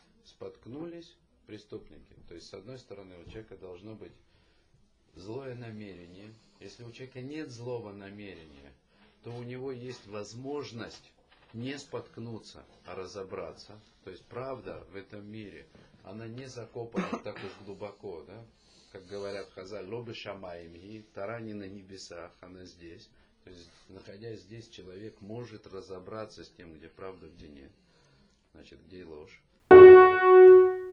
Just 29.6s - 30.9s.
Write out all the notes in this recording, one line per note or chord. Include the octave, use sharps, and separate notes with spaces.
F#4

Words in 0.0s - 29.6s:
споткнулись преступники. То есть, с одной стороны, у человека должно быть злое намерение. Если у человека нет злого намерения, то у него есть возможность не споткнуться, а разобраться. То есть правда в этом мире, она не закопана так уж глубоко, да? Как говорят Хазаль, лобы шамаем, и тара не на небесах, она здесь. То есть, находясь здесь, человек может разобраться с тем, где правда, где нет. Значит, где ложь.